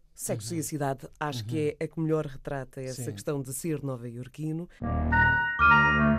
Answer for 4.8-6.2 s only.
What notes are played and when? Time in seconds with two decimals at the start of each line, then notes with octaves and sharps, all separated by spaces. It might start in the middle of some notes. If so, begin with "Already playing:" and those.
4.81 D#1 A#3
5.12 A#5 F#6 A#6
5.59 D2 D6 F6 D#7
5.71 A#5
5.97 A3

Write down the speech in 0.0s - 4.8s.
Sexo uhum. e a Cidade, acho uhum. que é a que melhor retrata essa Sim. questão de ser nova-iorquino.